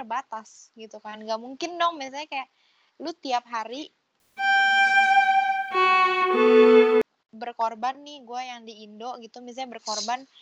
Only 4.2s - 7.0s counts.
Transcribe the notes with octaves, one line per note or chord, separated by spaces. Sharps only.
G5
F#4
B3 A4